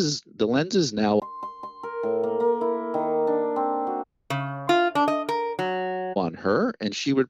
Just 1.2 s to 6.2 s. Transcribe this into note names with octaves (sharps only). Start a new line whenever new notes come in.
C6
C6
C6
A#4
A2
A#3
A#3
E4
D#3
D4
C4
F#4
C#3
F4
D4
D#5
A#4
F#3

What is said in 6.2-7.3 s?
on her, and she would